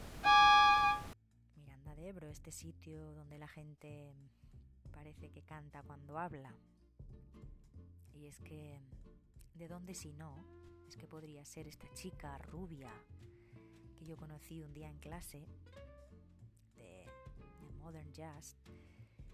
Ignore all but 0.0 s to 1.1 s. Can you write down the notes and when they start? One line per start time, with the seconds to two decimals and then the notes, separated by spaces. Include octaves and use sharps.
0.24 G#5 D6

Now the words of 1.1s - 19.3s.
Miranda de Ebro, este sitio donde la gente parece que canta cuando habla. Y es que, ¿de dónde si no? Es que podría ser esta chica rubia que yo conocí un día en clase de, de Modern Jazz